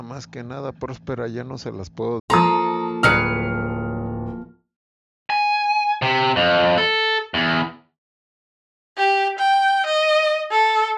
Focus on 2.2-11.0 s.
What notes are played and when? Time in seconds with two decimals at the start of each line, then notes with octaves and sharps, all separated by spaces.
2.30 F3 A#3 A4 A#5 C6 D#6
3.03 D1 F#3 G#4 B4 F6 C#7
5.30 G#5
6.02 C3
6.36 F2
6.78 A4
7.34 E2
8.98 G4
9.39 G5
9.86 D#5
10.51 A4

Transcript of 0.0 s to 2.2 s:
más que nada. Próspera ya no se las puedo